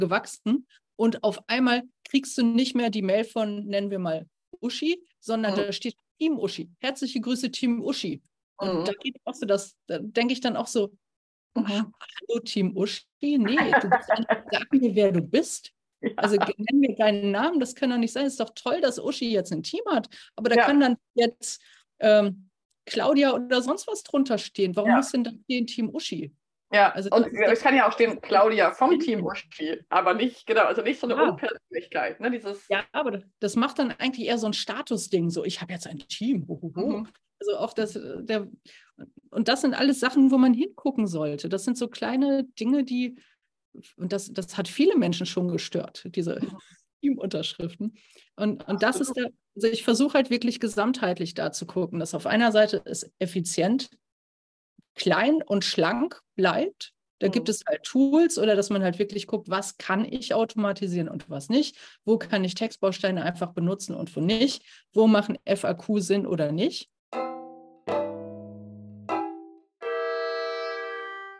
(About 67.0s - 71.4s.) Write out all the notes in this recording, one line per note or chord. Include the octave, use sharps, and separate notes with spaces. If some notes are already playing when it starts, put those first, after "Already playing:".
E3 B3 C4
G#2 E3 D4 B4 E5
E4 G4 G#5
E4 G4 A#4 E5